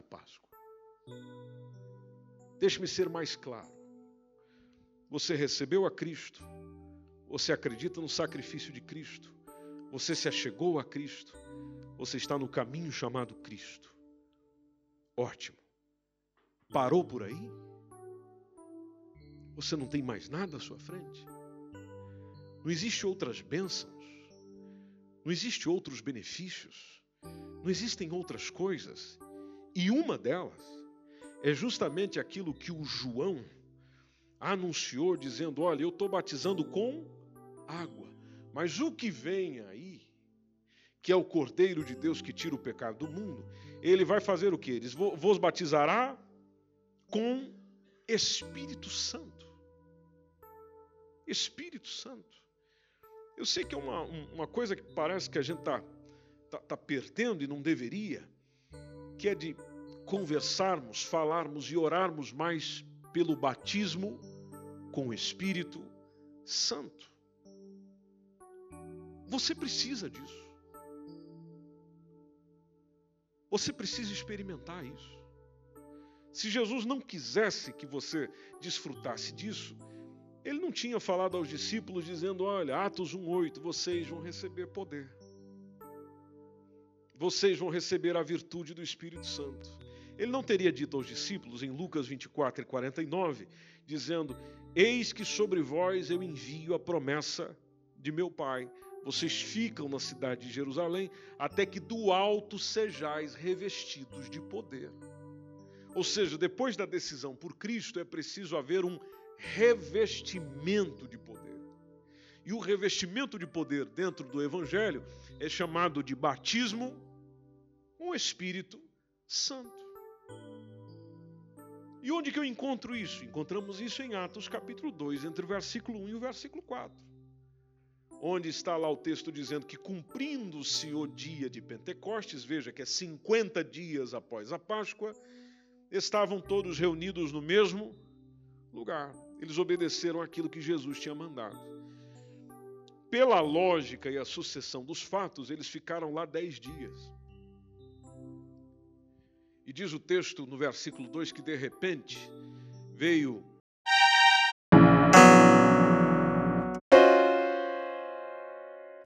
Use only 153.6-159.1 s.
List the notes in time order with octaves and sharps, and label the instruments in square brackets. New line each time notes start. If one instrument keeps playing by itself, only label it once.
[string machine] G5 A#5
[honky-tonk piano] A#1 C#3 E3
[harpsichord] F#3 B3
[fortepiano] C#4 F4 F#4 C5 D#5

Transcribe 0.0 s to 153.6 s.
Páscoa. Deixe-me ser mais claro. Você recebeu a Cristo, você acredita no sacrifício de Cristo, você se achegou a Cristo, você está no caminho chamado Cristo. Ótimo. Parou por aí? Você não tem mais nada à sua frente? Não existe outras bênçãos? Não existe outros benefícios? Não existem outras coisas? E uma delas é justamente aquilo que o João anunciou, dizendo: Olha, eu estou batizando com água, mas o que vem aí, que é o Cordeiro de Deus que tira o pecado do mundo, ele vai fazer o que? Eles vos batizará com Espírito Santo. Espírito Santo. Eu sei que é uma, uma coisa que parece que a gente está tá, tá perdendo e não deveria, que é de conversarmos, falarmos e orarmos mais pelo batismo com o Espírito Santo. Você precisa disso. Você precisa experimentar isso. Se Jesus não quisesse que você desfrutasse disso, ele não tinha falado aos discípulos dizendo: Olha, Atos 1,8, vocês vão receber poder vocês vão receber a virtude do Espírito Santo. Ele não teria dito aos discípulos em Lucas 24 e 49, dizendo: Eis que sobre vós eu envio a promessa de meu Pai. Vocês ficam na cidade de Jerusalém até que do alto sejais revestidos de poder. Ou seja, depois da decisão por Cristo é preciso haver um revestimento de poder. E o revestimento de poder dentro do Evangelho é chamado de batismo com o Espírito Santo. E onde que eu encontro isso? Encontramos isso em Atos capítulo 2, entre o versículo 1 e o versículo 4. Onde está lá o texto dizendo que cumprindo-se o dia de Pentecostes, veja que é 50 dias após a Páscoa, estavam todos reunidos no mesmo lugar. Eles obedeceram aquilo que Jesus tinha mandado pela lógica e a sucessão dos fatos, eles ficaram lá dez dias. E diz o texto no versículo 2 que de repente veio